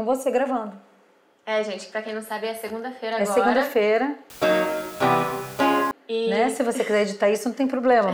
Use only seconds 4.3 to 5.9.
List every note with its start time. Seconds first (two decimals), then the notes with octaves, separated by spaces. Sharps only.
4.42 F#3 A#3 D#4
5.00 C3 E3 G3 B3
5.59 G#3 C#4 F4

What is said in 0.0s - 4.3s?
você gravando. É, gente, para quem não sabe, é segunda-feira é agora. É segunda-feira.